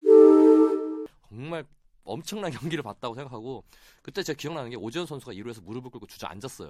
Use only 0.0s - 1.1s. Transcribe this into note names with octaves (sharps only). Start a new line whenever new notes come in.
D#4 G4 A4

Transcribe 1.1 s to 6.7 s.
정말 엄청난 경기를 봤다고 생각하고 그때 제가 기억나는 게 오지현 선수가 2루에서 무릎을 꿇고 주저앉았어요.